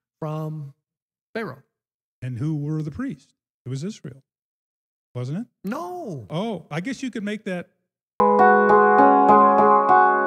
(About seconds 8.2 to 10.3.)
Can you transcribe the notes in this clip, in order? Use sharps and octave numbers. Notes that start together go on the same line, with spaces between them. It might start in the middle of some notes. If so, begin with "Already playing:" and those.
Already playing: G#3 B4
F#4
G#3
C#4
G#3
G#3
F#4